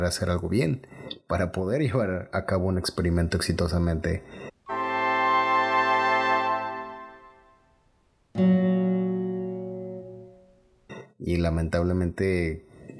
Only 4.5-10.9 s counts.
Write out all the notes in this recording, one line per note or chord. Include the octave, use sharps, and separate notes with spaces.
A2 C4 G4 E5 A5 C6
A#2 F#3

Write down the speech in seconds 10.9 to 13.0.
y lamentablemente